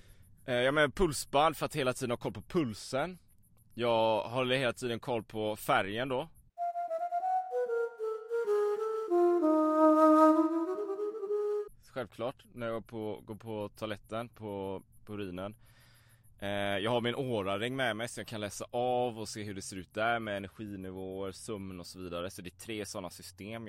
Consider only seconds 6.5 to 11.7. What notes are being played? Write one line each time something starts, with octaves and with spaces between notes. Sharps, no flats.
F5
F5
E5
F5
F5
F#5
B4
A#4
A4
A#4
G#4
A4
F4
D#4
E4
E4
F#4
G#4
G4
G#4
A4
G4
G#4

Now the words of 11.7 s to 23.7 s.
Självklart när jag går på, går på toaletten, på, på urinen. Eh, jag har min åraring med mig så jag kan läsa av och se hur det ser ut där med energinivåer, sömn och så vidare. Så det är tre sådana system.